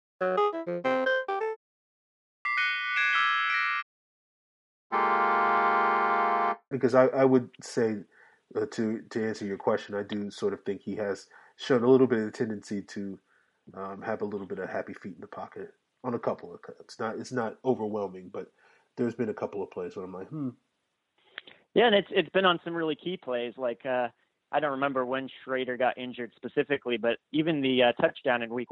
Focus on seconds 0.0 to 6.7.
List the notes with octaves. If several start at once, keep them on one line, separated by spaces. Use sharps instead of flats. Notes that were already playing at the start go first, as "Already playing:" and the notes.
F#3
G#4
E4
F3
C4
C5
G4
A4
D6 B6 C7
F#6 A#6 C#7 D#7 G7
G#6 B6 C7 D7 E7
D6 E6 F6 G#6 B6 G7
A#6 B6 D7
G#3 A#3 F4 G4 A4